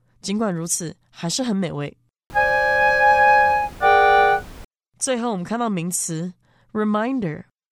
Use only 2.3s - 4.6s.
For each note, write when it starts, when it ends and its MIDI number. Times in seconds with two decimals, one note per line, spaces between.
2.35 3.65 72
2.35 3.65 74
2.35 3.65 80
3.82 4.34 68
3.82 4.34 70
3.82 4.34 74
3.82 4.34 78
3.82 4.34 79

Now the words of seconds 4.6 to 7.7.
最后，我们看到名词 reminder